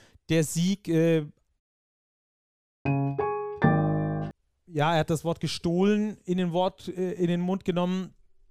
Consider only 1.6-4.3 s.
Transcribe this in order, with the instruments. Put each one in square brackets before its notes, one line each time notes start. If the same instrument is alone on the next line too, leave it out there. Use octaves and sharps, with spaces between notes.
[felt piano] C#3 D#7
G#4 G#5 C#6
G#1 D#3 G5 D6 A6